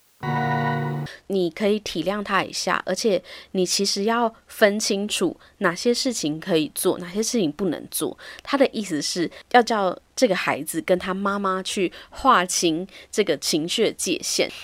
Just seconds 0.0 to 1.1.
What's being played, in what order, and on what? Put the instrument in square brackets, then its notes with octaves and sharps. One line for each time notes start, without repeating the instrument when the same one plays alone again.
[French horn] A#2 [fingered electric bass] D3 A#3 [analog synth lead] F#4 [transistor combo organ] F#5 A#5 B5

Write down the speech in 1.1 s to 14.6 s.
你可以体谅她一下。而且你其实要分清楚哪些事情可以做，哪些事情不能做。他的意思是要叫这个孩子跟他妈妈去划清这个情绪的界限。